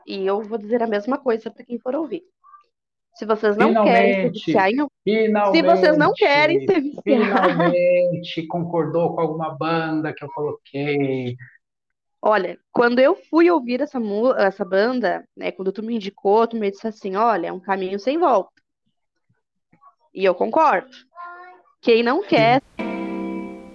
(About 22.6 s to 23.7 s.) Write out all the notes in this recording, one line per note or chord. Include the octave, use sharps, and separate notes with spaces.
G3 A#3 C4 E4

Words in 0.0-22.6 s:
E eu vou dizer a mesma coisa para quem for ouvir. Se vocês não finalmente, querem se viciar em Se vocês não querem se viciar. Finalmente concordou com alguma banda que eu coloquei. Olha, quando eu fui ouvir essa, essa banda, né, quando tu me indicou, tu me disse assim, olha, é um caminho sem volta. E eu concordo. Quem não quer